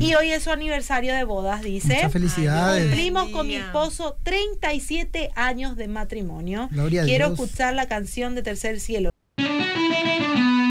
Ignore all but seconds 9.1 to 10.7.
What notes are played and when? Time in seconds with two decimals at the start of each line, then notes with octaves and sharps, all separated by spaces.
9.39 C#4
9.45 D4
9.60 F#4
9.76 E4
9.90 E4
10.05 E4
10.20 D4
10.35 B3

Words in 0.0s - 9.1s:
Y hoy es su aniversario de bodas, dice. Muchas felicidades. Cumplimos con mi esposo 37 años de matrimonio. Gloria a Quiero Dios. escuchar la canción de Tercer Cielo.